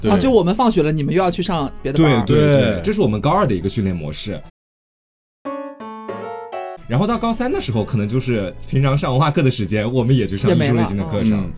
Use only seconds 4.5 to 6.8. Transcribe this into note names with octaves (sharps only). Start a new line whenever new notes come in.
C#4 D4 C#6
A3
A2 G3 A3 A#3 C#5
A4 A#4 F5
F#4 C#5 E5 F#5 G5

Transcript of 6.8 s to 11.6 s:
然后到高三的时候，可能就是平常上文化课课的时间，我们也去上艺术类型的课程。